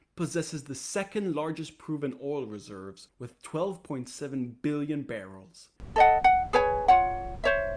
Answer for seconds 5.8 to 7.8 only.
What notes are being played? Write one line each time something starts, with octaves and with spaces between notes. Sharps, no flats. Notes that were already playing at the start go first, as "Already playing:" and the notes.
A4 D#5 F#5
F#5
G#4 B4 C#5 G#5
F4 C#5 F#5
C5 C#5 E5